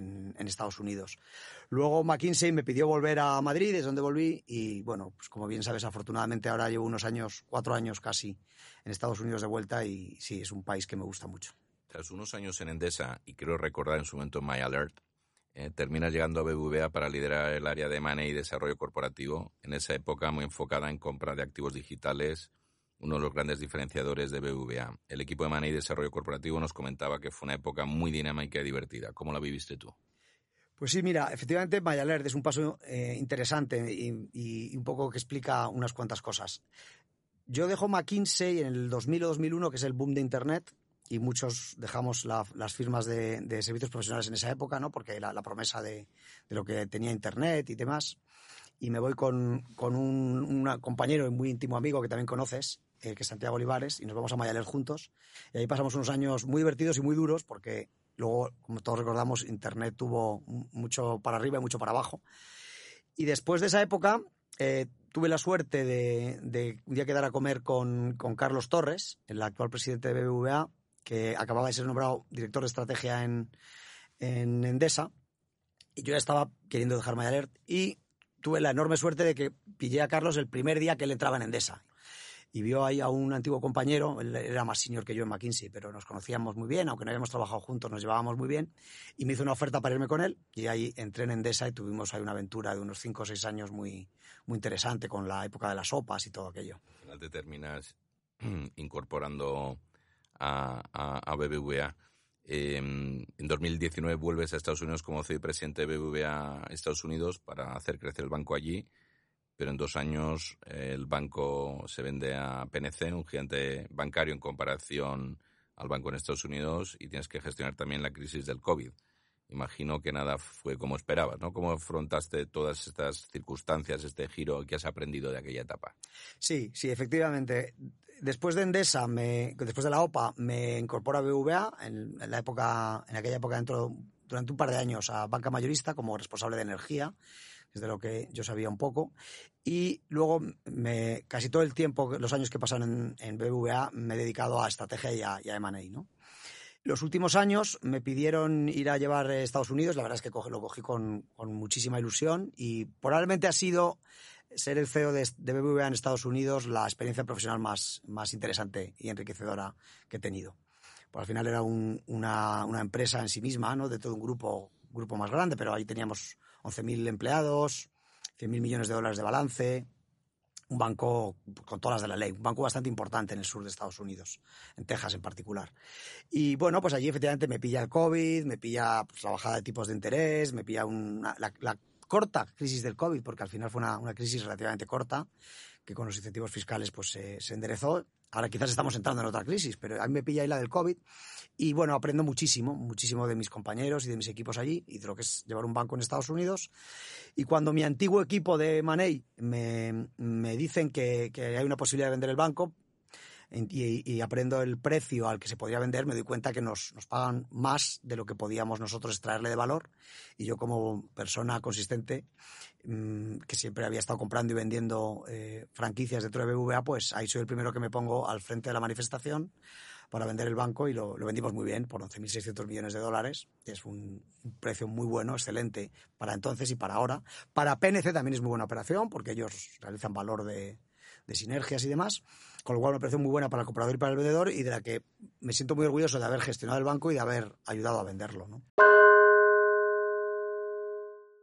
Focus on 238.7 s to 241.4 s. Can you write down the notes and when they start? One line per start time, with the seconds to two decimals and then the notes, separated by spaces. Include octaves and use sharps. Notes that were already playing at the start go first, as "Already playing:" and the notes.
238.78 G#4 D#5 C6 F#6 G6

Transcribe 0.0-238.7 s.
Estados Unidos. Luego McKinsey me pidió volver a Madrid, es donde volví y bueno, pues como bien sabes, afortunadamente ahora llevo unos años, cuatro años casi en Estados Unidos de vuelta y sí, es un país que me gusta mucho. Tras unos años en Endesa, y quiero recordar en su momento My Alert, eh, termina llegando a BBVA para liderar el área de money y desarrollo corporativo, en esa época muy enfocada en compra de activos digitales, uno de los grandes diferenciadores de BBVA. El equipo de money y desarrollo corporativo nos comentaba que fue una época muy dinámica y divertida. ¿Cómo la viviste tú? Pues sí, mira, efectivamente Mayalert es un paso eh, interesante y, y, un poco que explica unas cuantas cosas. Yo dejo McKinsey en el 2000 o 2001, que es el boom de Internet, y muchos dejamos la, las firmas de, de, servicios profesionales en esa época, ¿no? Porque era la promesa de, de lo que tenía Internet y demás. Y me voy con, con un, un, compañero y muy íntimo amigo que también conoces, eh, que es Santiago Olivares, y nos vamos a Mayaler juntos. Y ahí pasamos unos años muy divertidos y muy duros, porque luego, como todos recordamos, Internet tuvo mucho para arriba y mucho para abajo. Y después de esa época, eh, tuve la suerte de, de, un día quedar a comer con, con Carlos Torres, el actual presidente de BBVA, que acababa de ser nombrado director de estrategia en, en Endesa. Y yo ya estaba queriendo dejar Alert y tuve la enorme suerte de que pillé a Carlos el primer día que él entraba en Endesa. Y vio ahí a un antiguo compañero, él era más senior que yo en McKinsey, pero nos conocíamos muy bien, aunque no habíamos trabajado juntos, nos llevábamos muy bien. Y me hizo una oferta para irme con él. Y ahí entré en Endesa y tuvimos ahí una aventura de unos 5 o 6 años muy, muy interesante con la época de las sopas y todo aquello. Al terminas incorporando a, a, a BBVA. Eh, en 2019 vuelves a Estados Unidos como presidente de BBVA Estados Unidos para hacer crecer el banco allí, pero en dos años eh, el banco se vende a PNC, un gigante bancario en comparación al banco en Estados Unidos, y tienes que gestionar también la crisis del COVID. Imagino que nada fue como esperabas, ¿no? ¿Cómo afrontaste todas estas circunstancias, este giro que has aprendido de aquella etapa? Sí, sí, efectivamente. Después de Endesa, me, después de la OPA, me incorpora a BVA en, la época, en aquella época dentro, durante un par de años a banca mayorista como responsable de energía, es de lo que yo sabía un poco. Y luego, me, casi todo el tiempo, los años que pasaron en, en BVA, me he dedicado a estrategia y a, y a M&A, ¿no? Los últimos años me pidieron ir a llevar a Estados Unidos, la verdad es que lo cogí con, muchísima ilusión y probablemente ha sido ser el CEO de, BBVA en Estados Unidos la experiencia profesional más, interesante y enriquecedora que he tenido. Pues al final era un, una, una, empresa en sí misma, ¿no? De todo un grupo, grupo más grande, pero ahí teníamos 11.000 empleados, 100.000 millones de dólares de balance, un banco con todas las de la ley, un banco bastante importante en el sur de Estados Unidos, en Texas en particular. Y bueno, pues allí efectivamente me pilla el COVID, me pilla pues, la bajada de tipos de interés, me pilla una, la, corta crisis del COVID, porque al final fue una, una, crisis relativamente corta, que con los incentivos fiscales pues se enderezó. Ahora quizás estamos entrando en otra crisis, pero a mí me pilla ahí la del COVID. Y bueno, aprendo muchísimo, muchísimo de mis compañeros y de mis equipos allí y de lo que es llevar un banco en Estados Unidos. Y cuando mi antiguo equipo de Money me, me dicen que, que hay una posibilidad de vender el banco, y, aprendo el precio al que se podría vender, me doy cuenta que nos, nos pagan más de lo que podíamos nosotros extraerle de valor. Y yo como persona consistente, mm, que siempre había estado comprando y vendiendo eh, franquicias dentro de BBVA, pues ahí soy el primero que me pongo al frente de la manifestación para vender el banco y lo, lo vendimos muy bien por 11.600 millones de dólares. Es un, un, precio muy bueno, excelente para entonces y para ahora. Para PNC también es muy buena operación porque ellos realizan valor de, de sinergias y demás, con lo cual me parece muy buena para el comprador y para el vendedor y de la que me siento muy orgulloso de haber gestionado el banco y de haber ayudado a venderlo.